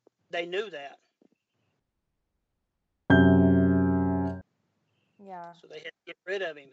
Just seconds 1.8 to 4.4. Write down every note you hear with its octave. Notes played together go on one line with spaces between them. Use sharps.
F#2 C3 G6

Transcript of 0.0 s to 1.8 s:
they knew that.